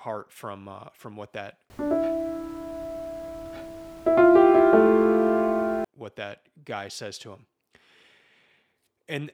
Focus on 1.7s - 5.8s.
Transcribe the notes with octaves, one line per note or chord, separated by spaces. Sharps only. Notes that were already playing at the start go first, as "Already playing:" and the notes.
D4
E4
E4
F4
G4
E4
A3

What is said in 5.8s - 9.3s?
what that guy says to him and